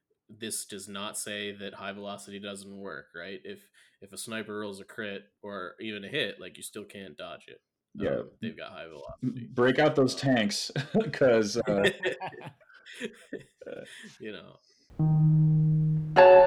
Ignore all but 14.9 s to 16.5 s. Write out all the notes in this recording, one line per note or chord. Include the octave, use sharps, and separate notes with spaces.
D#3
F#4 C#5 A5